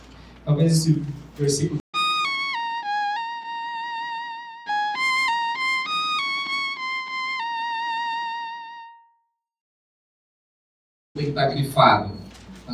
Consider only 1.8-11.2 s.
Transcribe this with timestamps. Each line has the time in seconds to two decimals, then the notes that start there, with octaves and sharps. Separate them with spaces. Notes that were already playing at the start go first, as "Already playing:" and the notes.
1.95 D#6
2.25 C#6
2.55 A#5
2.86 G#5
3.16 A#5
3.46 A#5
4.67 G#5
4.98 C6
5.28 A#5
5.58 C6
5.89 D#6
6.19 C#6
6.49 C#6
6.79 C6
7.10 C6
7.40 A#5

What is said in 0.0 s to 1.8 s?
Talvez esse versículo